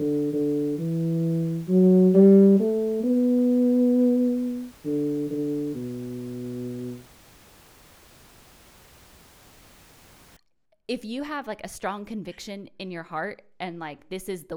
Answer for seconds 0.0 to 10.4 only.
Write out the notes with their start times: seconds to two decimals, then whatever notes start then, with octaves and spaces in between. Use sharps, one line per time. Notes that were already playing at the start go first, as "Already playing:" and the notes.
Already playing: D3
0.33 D3
0.78 E3
1.68 F#3
2.14 G3
2.59 A3
3.03 B3
4.85 D3
5.30 D3
5.74 B2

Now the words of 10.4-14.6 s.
If you have like a strong conviction in your heart and like this is the